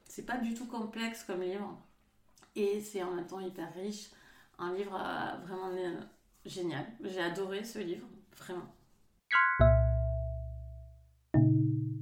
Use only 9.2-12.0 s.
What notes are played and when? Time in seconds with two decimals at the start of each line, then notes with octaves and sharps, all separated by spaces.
9.31 C6 F6 F#6 G#6 B6 C#7
9.60 C2 A#2 E5
11.34 A#2 C#3 D#4